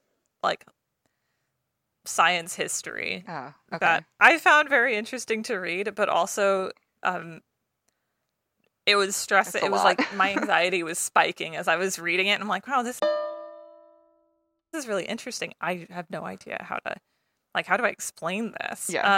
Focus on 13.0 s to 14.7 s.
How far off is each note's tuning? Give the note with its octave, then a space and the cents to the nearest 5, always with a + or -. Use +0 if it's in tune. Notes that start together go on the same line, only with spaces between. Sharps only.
E4 +0 D5 +35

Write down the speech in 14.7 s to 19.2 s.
is really interesting. I have no idea how to like how do I explain this? Yeah.